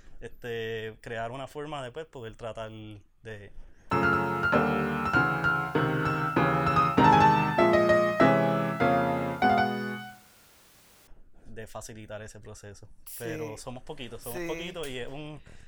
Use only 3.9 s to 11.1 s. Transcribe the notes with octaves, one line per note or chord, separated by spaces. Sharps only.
F#2 C#3 F3 A3 E6
F6
E6
F6
D#2 D3 G3 A#3 E6
E6
D2 C#3 E3 F6
F6
C#2 C3 D#3
E6
D#2 C#3 E3
E6
D#6
E2 C3 D#3 G#3 A#5
A5
G#5
A5
A#2 F3 G#3 E5
D#5
D#5
C3 E3 G#3 C#4 E5
F2 C#3 F3 A#3 C#4 F5
B2 G#3 B3 F#5
F5
F#5